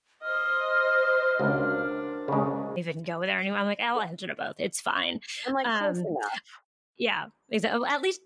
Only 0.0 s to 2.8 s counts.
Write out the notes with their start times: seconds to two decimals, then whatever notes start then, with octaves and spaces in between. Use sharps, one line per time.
0.22 C5 D#5 F6
1.40 C#2 D4 F#4 A#4 C5
2.28 C#3 G#3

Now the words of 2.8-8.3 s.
even go there anymore. I'm like, I'll answer to both. It's fine. I'm like, um, enough. Yeah, exactly. At least